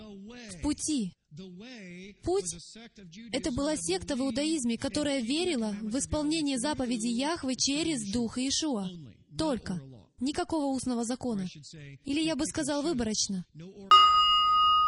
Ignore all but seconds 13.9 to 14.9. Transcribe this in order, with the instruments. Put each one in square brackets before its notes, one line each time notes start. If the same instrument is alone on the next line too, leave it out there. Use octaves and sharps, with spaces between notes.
[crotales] D#6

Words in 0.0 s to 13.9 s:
В пути. Путь— это была секта в иудаизме, которая верила в исполнение заповеди Яхвы через Дух Иешуа. Только. Никакого устного закона. Или я бы сказал выборочно.